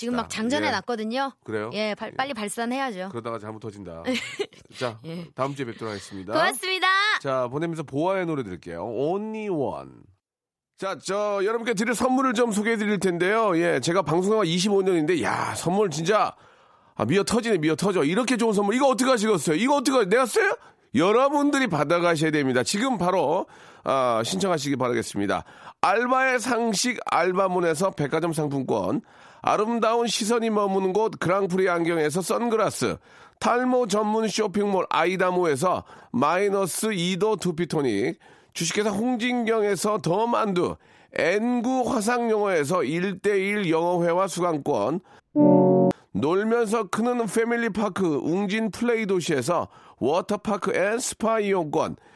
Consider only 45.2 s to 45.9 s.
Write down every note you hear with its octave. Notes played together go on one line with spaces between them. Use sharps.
C#3 F#3 A#3 D4